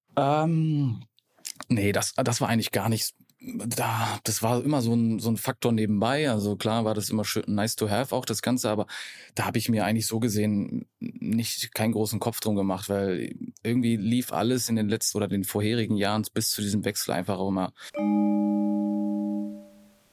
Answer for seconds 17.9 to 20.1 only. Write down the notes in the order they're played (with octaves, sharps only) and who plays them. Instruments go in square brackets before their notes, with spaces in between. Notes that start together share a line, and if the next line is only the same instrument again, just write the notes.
[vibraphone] G#3 D#4 D5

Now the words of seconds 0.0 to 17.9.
Ähm, nee, das, das war eigentlich gar nicht da, das war immer so ein, so ein Faktor nebenbei. Also klar war das immer schön, nice to have auch das Ganze, aber da habe ich mir eigentlich so gesehen nicht keinen großen Kopf drum gemacht, weil irgendwie lief alles in den letzten oder den vorherigen Jahren bis zu diesem Wechsel einfach immer,